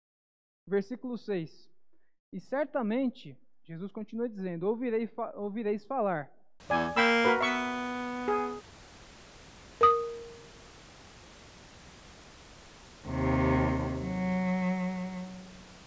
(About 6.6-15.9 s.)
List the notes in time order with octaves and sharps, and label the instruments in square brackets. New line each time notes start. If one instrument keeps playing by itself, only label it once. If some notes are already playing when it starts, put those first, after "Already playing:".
[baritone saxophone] E2 [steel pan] D5 G#5
[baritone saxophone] A#3 [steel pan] G5 B5 E6
[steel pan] F#4 A#4 B4
[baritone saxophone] B3 [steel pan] E5 C#6
[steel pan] G#4
[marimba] A#4 D#6
[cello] D#2 C3
F#3